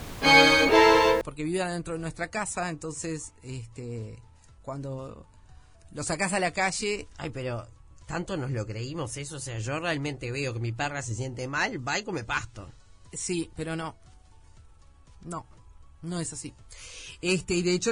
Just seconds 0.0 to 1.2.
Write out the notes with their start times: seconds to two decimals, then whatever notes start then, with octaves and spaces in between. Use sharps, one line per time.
0.23 D#3 C#4 G#5 D#6 G6 C#7
0.70 E4 A4 A#4 C5 A5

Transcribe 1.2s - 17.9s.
porque vive dentro de nuestra casa, entonces, este, cuando lo sacás a la calle... Ay, pero tanto nos lo creímos eso, o sea, yo realmente veo que mi perra se siente mal, va y come pasto. Sí, pero no. No, no es así. Este, y de hecho